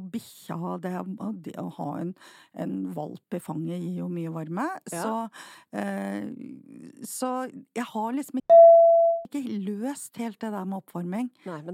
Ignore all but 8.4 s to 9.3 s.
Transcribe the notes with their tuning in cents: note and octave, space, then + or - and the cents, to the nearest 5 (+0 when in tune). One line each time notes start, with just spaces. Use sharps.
E5 +30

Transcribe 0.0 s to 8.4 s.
jo bikkja det, det å ha en, en valp i fanget gir jo mye varme. Ja. Så, eh, så jeg har liksom